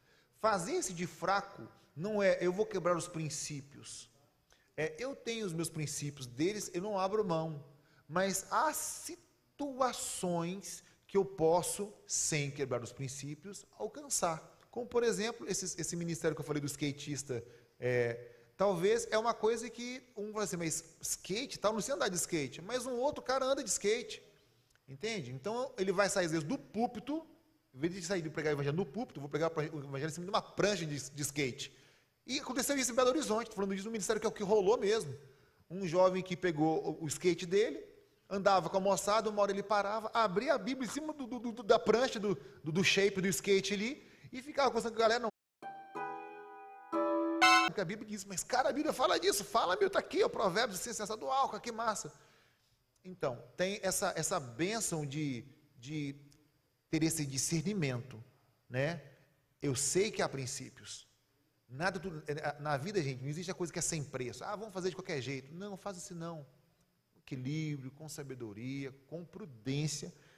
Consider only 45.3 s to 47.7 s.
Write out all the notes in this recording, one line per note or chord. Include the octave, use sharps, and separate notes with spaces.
G5
G#4 B4 G5
E4 G#4 D5
F#5 C6 E6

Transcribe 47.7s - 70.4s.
porque a Bíblia diz, mas cara, a Bíblia fala disso, fala, meu, está aqui, o provérbios, ciência do álcool, que massa. Então, tem essa, essa bênção de, de ter esse discernimento, né? Eu sei que há princípios. Nada tudo, é, na vida, gente, não existe a coisa que é sem preço. Ah, vamos fazer de qualquer jeito. Não, faz assim não. Equilíbrio, com sabedoria, com prudência.